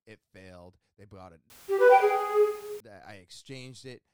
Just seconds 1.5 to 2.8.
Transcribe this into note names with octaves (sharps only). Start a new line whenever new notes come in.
G4
B4
G5
G#4